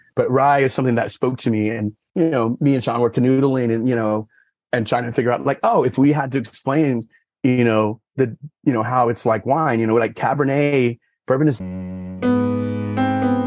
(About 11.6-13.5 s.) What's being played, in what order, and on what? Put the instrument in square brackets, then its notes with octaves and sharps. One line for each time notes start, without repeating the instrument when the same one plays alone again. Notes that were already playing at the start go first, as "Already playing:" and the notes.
Already playing: [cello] F#2
[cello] G#2 [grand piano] B3
[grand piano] C4
B3